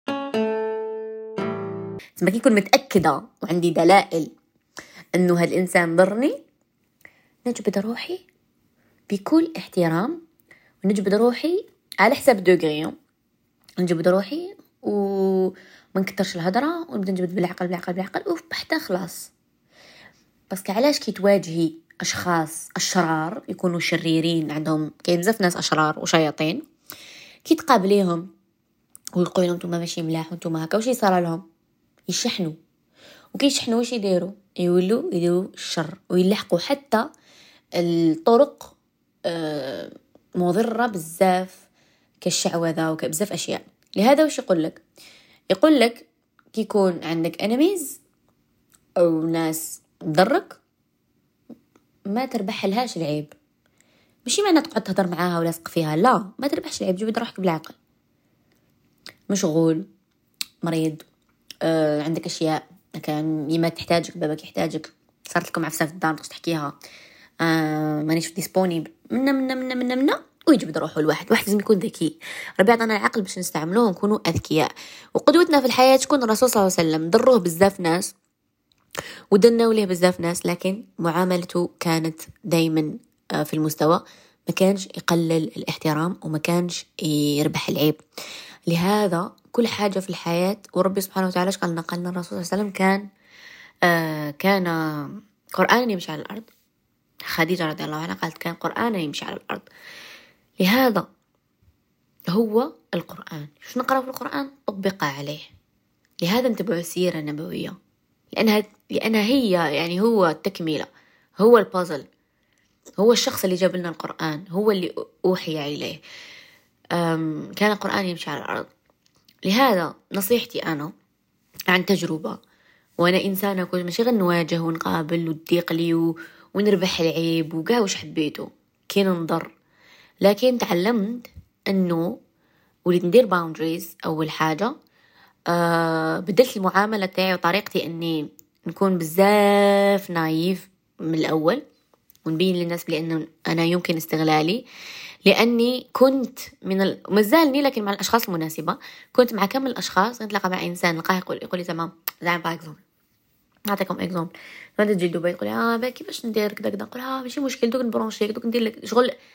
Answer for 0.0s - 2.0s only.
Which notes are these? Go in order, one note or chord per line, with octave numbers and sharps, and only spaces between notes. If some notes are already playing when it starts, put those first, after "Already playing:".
C#4
A3
A2 E3 G3